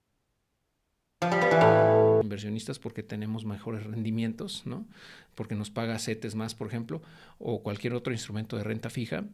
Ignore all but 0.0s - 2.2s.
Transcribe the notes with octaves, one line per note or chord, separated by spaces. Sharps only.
F3
G3
B3
E3
A2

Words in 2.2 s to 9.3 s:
inversionistas porque tenemos mejores rendimientos, ¿no? Porque nos paga CETES más, por ejemplo, o cualquier otro instrumento de renta fija,